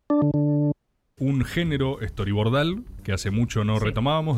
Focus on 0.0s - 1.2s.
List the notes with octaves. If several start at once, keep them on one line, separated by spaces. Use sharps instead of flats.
D4
D3
D3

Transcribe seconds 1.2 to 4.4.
un género storyboardal que hace mucho no retomábamos.